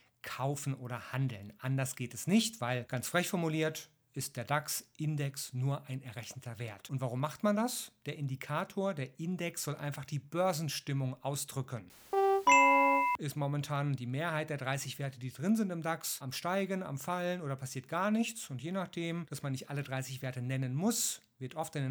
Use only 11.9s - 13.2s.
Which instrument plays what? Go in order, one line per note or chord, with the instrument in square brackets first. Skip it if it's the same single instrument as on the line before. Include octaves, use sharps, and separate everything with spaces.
[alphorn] G4
[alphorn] C#4 [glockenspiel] B5 C7 E7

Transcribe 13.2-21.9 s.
Ist momentan die Mehrheit der 30 Werte, die drin sind im DAX, am Steigen, am Fallen oder passiert gar nichts? Und je nachdem, dass man nicht alle 30 Werte nennen muss, wird oft in den